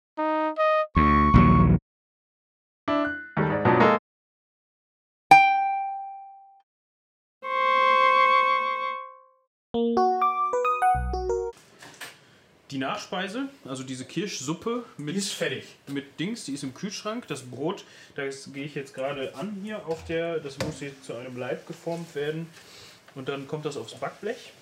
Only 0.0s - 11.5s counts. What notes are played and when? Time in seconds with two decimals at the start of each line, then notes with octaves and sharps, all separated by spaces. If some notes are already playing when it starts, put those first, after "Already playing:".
0.18 D#4
0.58 D#5
0.96 D2 C#6
1.34 A#1 D#2 F#3
2.88 D4 E4
3.05 F#6
3.37 D#2 G3 A4
3.50 G#2 D5
3.65 F#2 B2 F3 F#3 B3 D4
3.80 G#3 A#3 A4 A#5
5.31 G5
7.48 C5 C#6
9.74 A#3
9.97 F#4
10.22 D6
10.53 B4
10.65 D#6
10.82 F#5
10.95 B1
11.13 F#4
11.29 A#4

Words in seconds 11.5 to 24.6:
die Nachspeise, also diese Kirschsuppe mit, fertig. mit Dings, die ist im Kühlschrank. Das Brot, das gehe ich jetzt gerade an hier auf der, das muss jetzt zu einem Leib geformt werden und dann kommt das aufs Backblech.